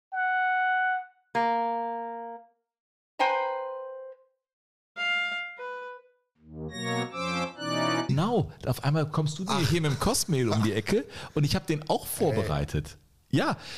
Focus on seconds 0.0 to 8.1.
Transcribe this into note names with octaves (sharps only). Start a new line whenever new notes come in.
F#5
A#3
B4 C5 G5 G#5 A#5
F5
B4
D#2
B2 F#3 A#3 C#5 A#6
F2 F3 C#4 C5 D6 E6
B2 E3 C#4 D#4 D5 F#6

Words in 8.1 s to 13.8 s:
Genau, auf einmal kommst du mir hier mit dem Cosmail um die Ecke und ich habe den auch vorbereitet. Ja,